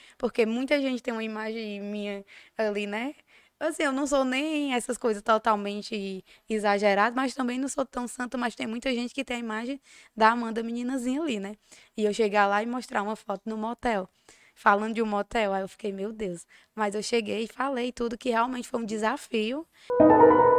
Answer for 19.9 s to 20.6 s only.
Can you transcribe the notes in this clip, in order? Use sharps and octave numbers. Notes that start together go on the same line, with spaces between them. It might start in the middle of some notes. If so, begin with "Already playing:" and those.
Already playing: B4
D#4 D#5
A4 A5
A#4 A#5
B5
A#5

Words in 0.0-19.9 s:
Porque muita gente tem uma imagem minha ali, né? Assim, eu não sou nem essas coisas totalmente exageradas, mas também não sou tão santa, mas tem muita gente que tem a imagem da Amanda meninazinha ali, né? E eu chegar lá e mostrar uma foto no motel, falando de um motel, aí eu fiquei, meu Deus. Mas eu cheguei e falei tudo que realmente foi um desafio